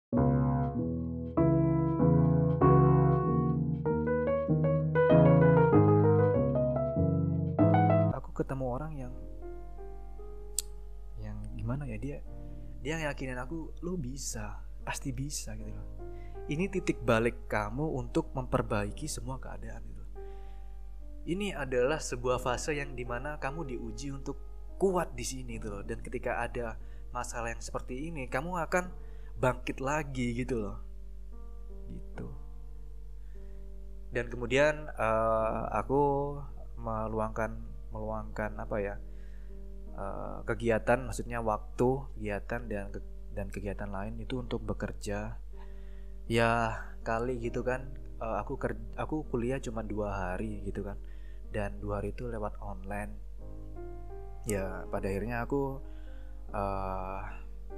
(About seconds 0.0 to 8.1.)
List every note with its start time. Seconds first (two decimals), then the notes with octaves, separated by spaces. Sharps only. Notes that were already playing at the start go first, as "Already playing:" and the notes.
0.12 C#2 B2 C#5
0.75 E2 B2
1.37 C#2 C#3 E3 E4
1.99 E2 C#3 E3
2.61 C#2 C#3 E3 F#4
3.23 D#2 C#3 E3
3.85 D#2 D#3 A#4
4.07 B4
4.27 C#5
4.48 E2 D#3
4.64 C#5
4.95 B4
5.10 E2 C#3 E3 D#5
5.25 C#5
5.41 B4
5.57 A#4
5.73 G#2 D#3 G#4
5.88 G#4
6.04 A#4
6.19 B4
6.34 C#2 B2 C#5
6.55 D#5
6.76 E5
6.96 F#2 C#3 E3
7.59 G#2 E3 E5
7.74 F#5
7.90 E5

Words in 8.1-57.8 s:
aku ketemu orang yang yang gimana ya dia dia yakinin aku lu bisa pasti bisa gitu loh. Ini titik balik kamu untuk memperbaiki semua keadaan itu ini adalah sebuah fase yang di mana kamu diuji untuk kuat di sini tuh dan ketika ada masalah yang seperti ini kamu akan bangkit lagi gitu loh. Gitu. Dan kemudian uh, aku meluangkan meluangkan apa ya uh, kegiatan maksudnya waktu kegiatan dan ke, dan kegiatan lain itu untuk bekerja. Ya kali gitu kan. Uh, aku ker, aku kuliah cuma dua hari gitu kan dan dua hari itu lewat online. Ya pada akhirnya aku uh,